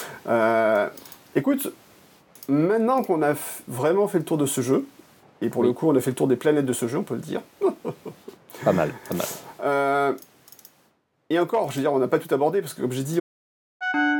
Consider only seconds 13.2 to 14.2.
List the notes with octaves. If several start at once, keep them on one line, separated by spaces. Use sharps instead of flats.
F#5
D4 F#5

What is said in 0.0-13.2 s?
Euh, écoute, maintenant qu'on a vraiment fait le tour de ce jeu, et pour le coup, on a fait le tour des planètes de ce jeu, on peut le dire. pas mal, pas mal. Euh, et encore, je veux dire, on n'a pas tout abordé, parce que comme j'ai dit,